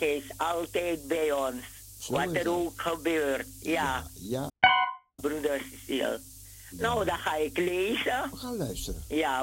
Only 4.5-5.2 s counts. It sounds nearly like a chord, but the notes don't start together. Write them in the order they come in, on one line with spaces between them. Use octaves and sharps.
F#5 B5 C6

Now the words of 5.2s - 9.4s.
broeder Cecile. Nou, dan ga ik lezen. We gaan luisteren. Ja,